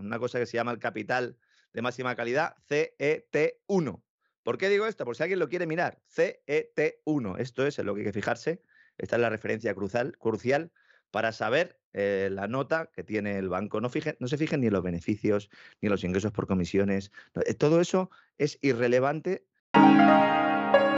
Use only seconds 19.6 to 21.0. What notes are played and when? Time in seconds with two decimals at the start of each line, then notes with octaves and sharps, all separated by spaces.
19.74 D#3 G#3 C#4 A#5
19.83 G5
19.99 F5
20.08 D#5
20.74 C#5